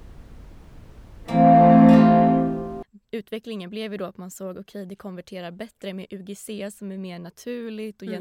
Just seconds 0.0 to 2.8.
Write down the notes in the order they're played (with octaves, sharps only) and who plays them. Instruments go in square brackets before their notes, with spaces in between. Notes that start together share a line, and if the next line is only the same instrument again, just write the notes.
[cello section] E3 A3 C4 [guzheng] A#3
[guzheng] D#4 F4 G4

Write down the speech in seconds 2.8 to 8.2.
utvecklingen blev ju då att man såg okej det konverterar bättre med UGC som är mer naturligt och Mm.